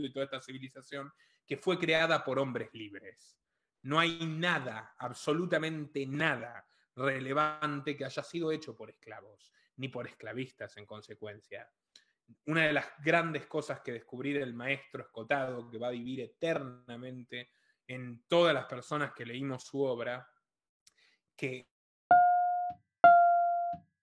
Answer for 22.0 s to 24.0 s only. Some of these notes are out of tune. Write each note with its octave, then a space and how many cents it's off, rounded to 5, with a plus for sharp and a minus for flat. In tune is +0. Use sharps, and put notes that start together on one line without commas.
F5 +35
F5 -10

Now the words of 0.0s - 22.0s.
y toda esta civilización que fue creada por hombres libres. No hay nada, absolutamente nada relevante que haya sido hecho por esclavos, ni por esclavistas en consecuencia. Una de las grandes cosas que descubrí del maestro escotado, que va a vivir eternamente en todas las personas que leímos su obra, que,